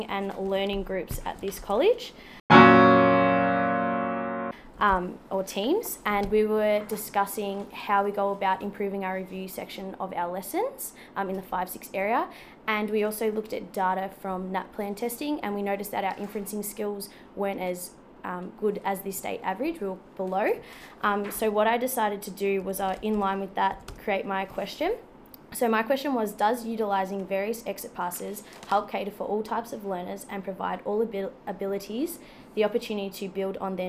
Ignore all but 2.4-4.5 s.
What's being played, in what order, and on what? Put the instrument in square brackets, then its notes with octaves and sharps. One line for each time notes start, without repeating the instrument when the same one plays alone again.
[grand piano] A#2 F#3 C#4 G#5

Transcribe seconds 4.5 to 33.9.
um, or teams, and we were discussing how we go about improving our review section of our lessons um, in the 5 6 area. And we also looked at data from NAPLAN testing, and we noticed that our inferencing skills weren't as um, good as the state average, we were below. Um, so, what I decided to do was, uh, in line with that, create my question. So my question was, does utilising various exit passes help cater for all types of learners and provide all abil- abilities the opportunity to build on their